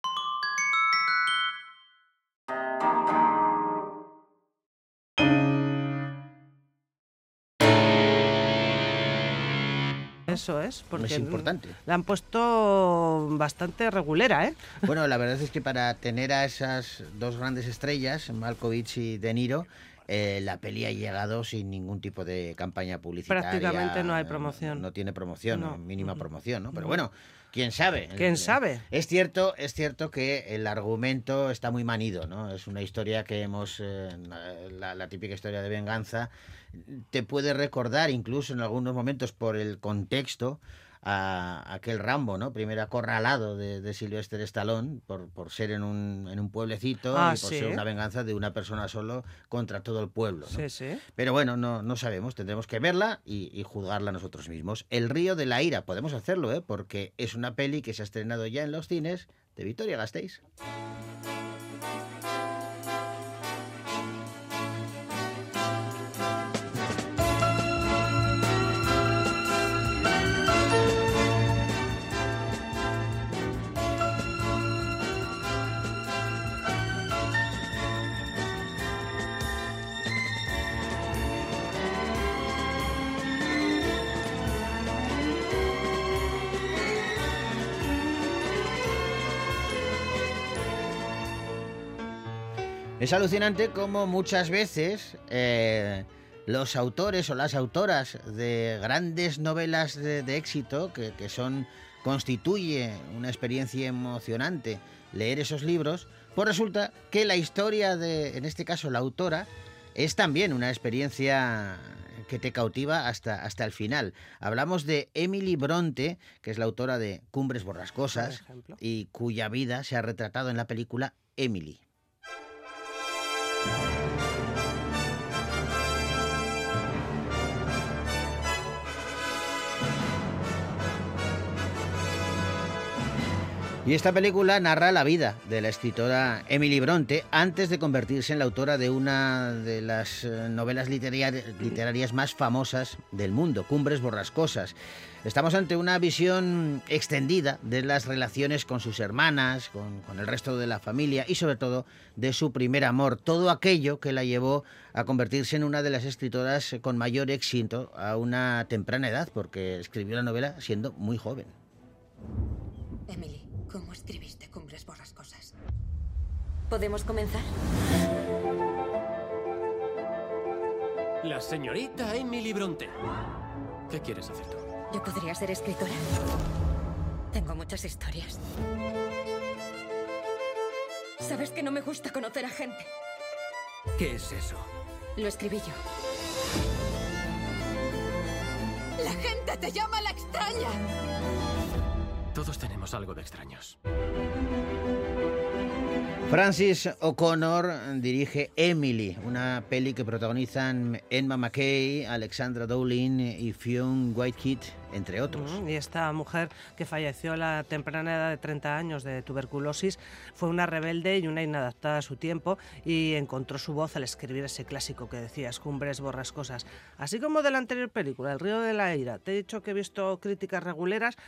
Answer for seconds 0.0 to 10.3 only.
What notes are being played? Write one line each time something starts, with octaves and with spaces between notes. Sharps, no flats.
C6
D6
G#6
C#7
E6
B6
F#6
G7
C3 D#5
D#3 F3 A#3
G2 D#3 F3 G#3
C#3 D4 D#4 D#7 G7
C#2 A2 A3 D4 D#4 G#4 C#5 E5